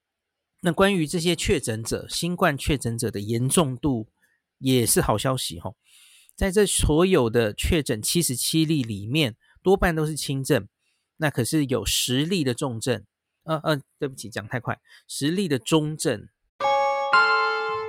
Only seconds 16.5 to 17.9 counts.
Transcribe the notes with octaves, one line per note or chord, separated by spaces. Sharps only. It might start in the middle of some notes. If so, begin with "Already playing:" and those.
C#5 G#5 D6
A4 C6 F6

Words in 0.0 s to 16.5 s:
那关于这些确诊者，新冠确诊者的严重度也是好消息哈。在这所有的确诊七十七例里面，多半都是轻症，那可是有十例的重症，呃呃，对不起，讲太快，十例的中症